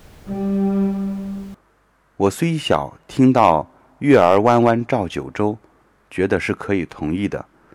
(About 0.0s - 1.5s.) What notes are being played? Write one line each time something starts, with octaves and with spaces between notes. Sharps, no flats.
G3